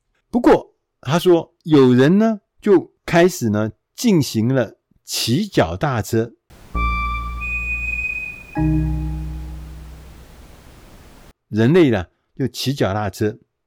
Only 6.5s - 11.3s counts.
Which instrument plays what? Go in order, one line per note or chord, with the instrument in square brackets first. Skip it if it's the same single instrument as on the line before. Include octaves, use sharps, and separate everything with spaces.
[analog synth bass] A#1 [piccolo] D6
[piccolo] D#7
[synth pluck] B1 D#3 D#4 G#5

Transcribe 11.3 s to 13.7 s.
人类呢就骑脚踏车